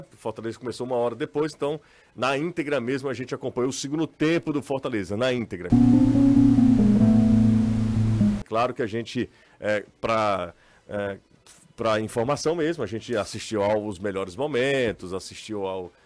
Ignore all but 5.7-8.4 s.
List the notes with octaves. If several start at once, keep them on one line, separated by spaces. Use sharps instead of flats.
A#2 B3 C#4
C4 D4
A#2
B3 C#4
A#2 B3 C#4
A#3 C4
A#2
G#3 A#3
A#3
A2 A3 B3
A2
A2
A2
G#3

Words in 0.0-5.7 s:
O Fortaleza começou uma hora depois, então na íntegra mesmo a gente acompanhou o segundo tempo do Fortaleza, na íntegra.